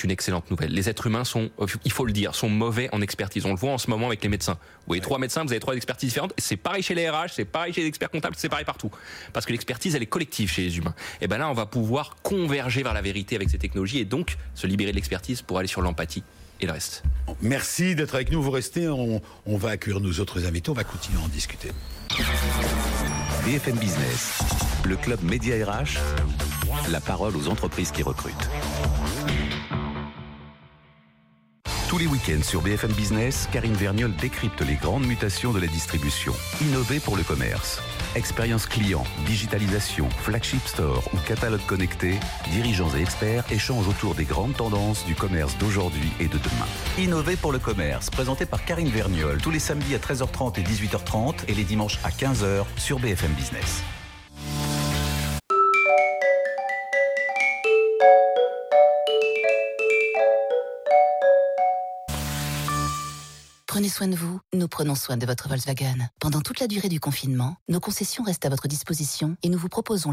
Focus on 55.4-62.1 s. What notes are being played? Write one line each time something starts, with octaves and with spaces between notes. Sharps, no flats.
G4 E6
D7
D5 F#5
C#7
C#5 B6
A6
G5
B6
C#5 B6
B6
G5
D7
C#7
A4 E7
C#5 F#5
B4
D5 F#5
A4 F#7
E7
D7
C#5 E5
E7
A4 E7
D7
E7
C#5 E5 G5
B4
D5 F#5
C#5
F#5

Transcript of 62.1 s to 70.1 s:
Prenez soin de vous, nous prenons soin de votre Volkswagen. Pendant toute la durée du confinement, nos concessions restent à votre disposition et nous vous proposons